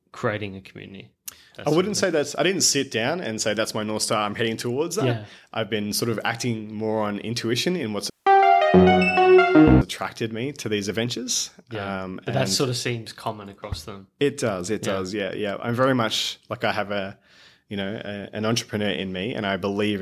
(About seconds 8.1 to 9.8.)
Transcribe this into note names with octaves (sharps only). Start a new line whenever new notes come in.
G4
F5
D#5
F#2
F#5
E7
F#4
F5
D#3
C2